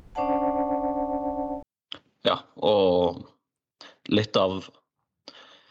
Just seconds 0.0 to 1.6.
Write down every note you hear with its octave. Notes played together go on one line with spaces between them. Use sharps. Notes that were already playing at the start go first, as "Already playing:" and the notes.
C#4 D4 C5 D5 F#5 A5